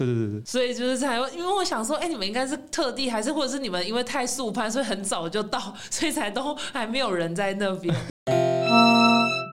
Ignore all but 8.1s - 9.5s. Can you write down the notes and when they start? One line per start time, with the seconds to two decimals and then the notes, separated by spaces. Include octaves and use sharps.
8.27 C3 F3
8.66 A#3 E6